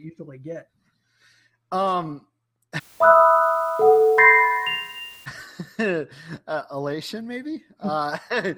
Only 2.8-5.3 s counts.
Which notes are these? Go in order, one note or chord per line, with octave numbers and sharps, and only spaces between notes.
E5 B5 D#6 E6 F#6
A4 F#5
B5 C6 G6 A6 A#6 C7
F7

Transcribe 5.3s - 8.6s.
uh, elation, maybe. Uh,